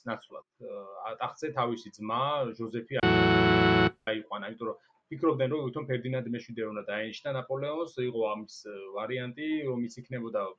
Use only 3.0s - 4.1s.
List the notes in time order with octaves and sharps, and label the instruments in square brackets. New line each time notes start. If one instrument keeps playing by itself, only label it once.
[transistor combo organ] E2 A2 F#3 F#4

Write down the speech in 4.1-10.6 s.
აიყვანა, იმიტომ რომ ფიქრობდნენ რომ თვითონ ფერდინანდ მეშვიდე უნდა დაენიშნა ნაპოლეონს, იყო ამის ვარიანტი, რომ ის იქნებოდა